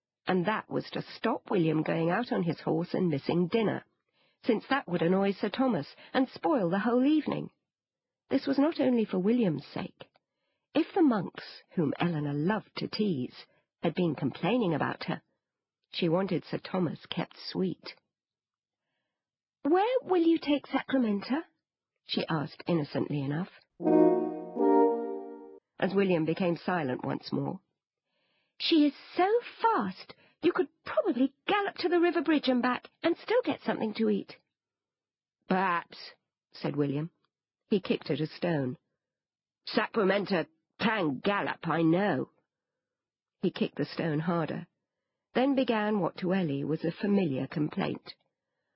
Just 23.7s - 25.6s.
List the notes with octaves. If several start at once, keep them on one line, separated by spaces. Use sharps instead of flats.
F3 A#3 D#4 F#4
A#3 D4 G4 A#4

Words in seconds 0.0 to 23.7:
and that was to stop William going out on his horse and missing dinner, since that would annoy Sir Thomas and spoil the whole evening. This was not only for William's sake. If the monks, whom Eleanor loved to tease, had been complaining about her, she wanted Sir Thomas kept sweet. Where will you take Sacramenta? she asked innocently enough,